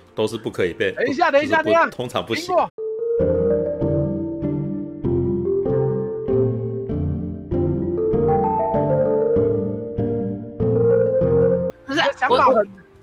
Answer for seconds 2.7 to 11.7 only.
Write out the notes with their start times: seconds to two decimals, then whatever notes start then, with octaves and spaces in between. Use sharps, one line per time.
2.78 A4
2.99 A#4
3.19 F2 E3 G3 D4 C5
3.34 A#4
3.50 D5
3.66 D5
3.81 F2 D3 G3 E4
4.42 D3 G3 D4
5.04 F2 C3 G3 F4
5.25 F4
5.45 G4
5.65 C3 G3 C4 A4
6.28 A#2 A3 C4 G4
6.89 F2 D3 A3
7.51 F2 D3 G3 C4 F4
7.67 E4
7.82 F4
7.98 A4
8.13 F2 D3 G3 A#3 A#4
8.28 G5
8.44 A5
8.59 E5
8.74 G2 D3 A3 D5
8.90 C5
9.05 A4
9.21 A#4
9.36 A2 G3 D4
9.98 A2 G3 A#3 D4
10.60 A#2 F3 A3 C4 A4
10.75 A#4
10.90 C5
11.06 C5
11.21 F2 C3 F3 A#4
11.42 C5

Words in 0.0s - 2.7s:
都是不可以被。等一下，等一下，等一下，通常不行。